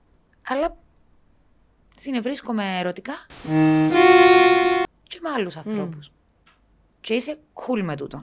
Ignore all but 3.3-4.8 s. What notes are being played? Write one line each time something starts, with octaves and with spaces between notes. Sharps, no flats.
D#3
F4 F#4